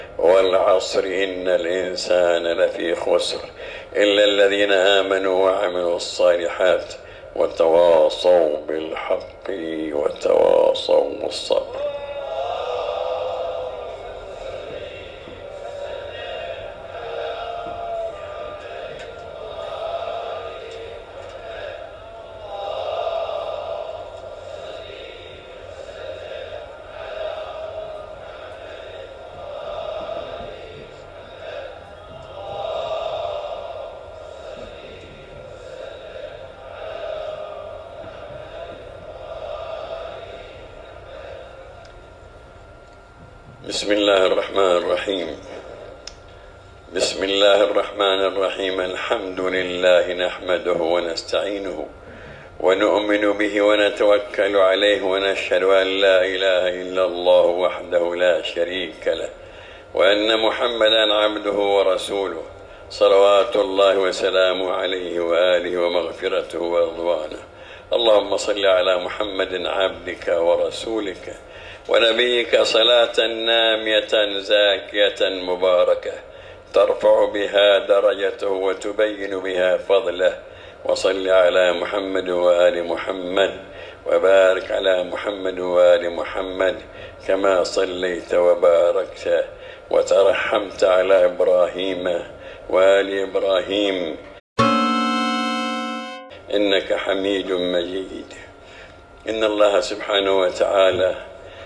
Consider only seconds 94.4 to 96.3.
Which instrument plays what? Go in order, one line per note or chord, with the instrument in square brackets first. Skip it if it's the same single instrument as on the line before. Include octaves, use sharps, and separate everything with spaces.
[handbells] A#3 D4 [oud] C#4 [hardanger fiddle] C5 F#5 [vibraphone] E6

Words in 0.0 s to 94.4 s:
والعصر إن الإنسان لفي خسر. إلا الذين آمنوا وعملوا الصالحات وتواصوا بالحق وتواصوا بالصبر. الرحيم. بسم الله الرحمن الرحيم. الحمد لله نحمده ونستعينه ونؤمن به ونتوكل عليه ونشهد أن لا إله إلا الله وحده لا شريك له وأن محمدا عبده ورسوله صلوات الله وسلامه عليه وآله ومغفرته ورضوانه. اللهم صل على محمد عبدك ورسولك ونبيك صلاة نامية زاكية مباركة ترفع بها درجته وتبين بها فضله وصل على محمد وآل محمد وبارك على محمد وآل محمد كما صليت وباركت وترحمت على إبراهيم وآل إبراهيم